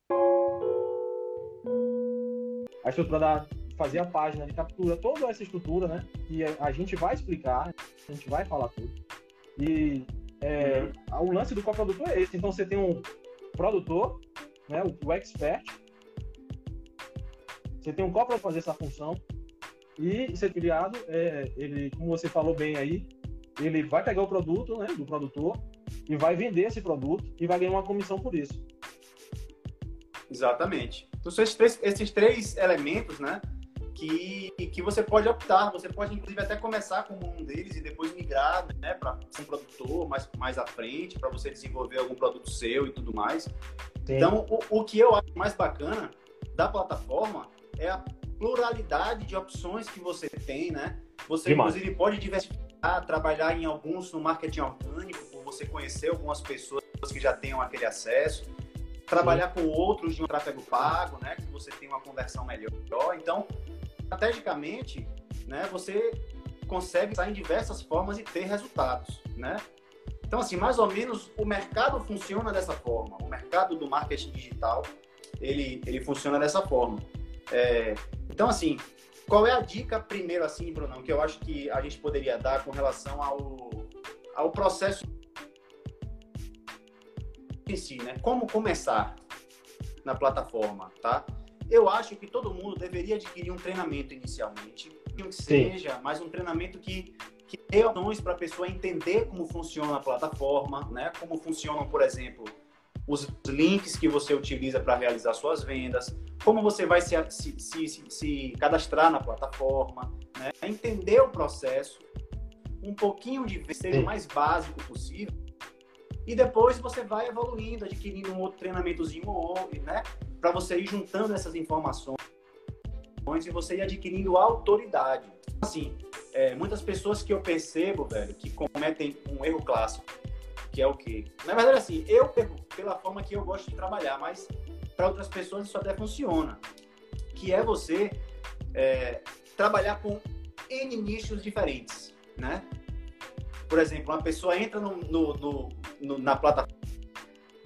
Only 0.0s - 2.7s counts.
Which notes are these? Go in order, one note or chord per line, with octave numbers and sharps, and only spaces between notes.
F4 C#5 G#5 C6
F#4 A4 B4
A#3 B4